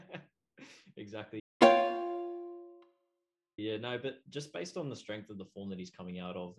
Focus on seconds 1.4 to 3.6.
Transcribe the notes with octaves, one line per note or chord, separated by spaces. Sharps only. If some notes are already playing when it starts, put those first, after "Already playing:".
F4 C#5 F5 G5